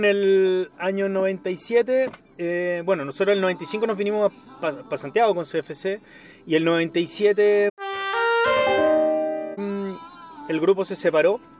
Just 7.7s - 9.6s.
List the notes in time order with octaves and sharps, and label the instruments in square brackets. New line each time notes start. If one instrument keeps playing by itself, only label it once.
[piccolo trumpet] G4
A#4
[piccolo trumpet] C5 [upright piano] D5
[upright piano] D5
G4
D#4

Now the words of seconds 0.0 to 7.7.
el año 97, eh, bueno, nosotros en el 95 nos vinimos para pa Santiago con CFC y el 97